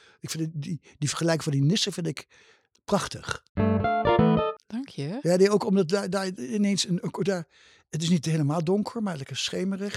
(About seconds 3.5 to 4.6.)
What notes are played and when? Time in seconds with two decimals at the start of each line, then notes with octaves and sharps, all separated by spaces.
3.57 G2 A3
3.80 A3 F5
4.05 F4 A#4 D5
4.19 E3 A3 B3
4.37 A4 D#5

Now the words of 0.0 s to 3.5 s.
Ik vind die, die vergelijking van die nissen vind ik prachtig.